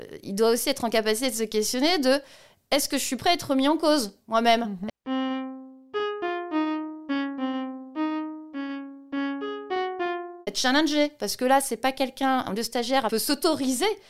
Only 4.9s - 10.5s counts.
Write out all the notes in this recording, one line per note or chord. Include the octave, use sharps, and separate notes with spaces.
C4
G#4
F4
D#4
C#4
C4
D#4
C#4
C#4
G#4
F#4
F4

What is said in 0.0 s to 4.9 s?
il doit aussi être en capacité de se questionner de est-ce que je suis prêt à être remis en cause moi-même, Mhm.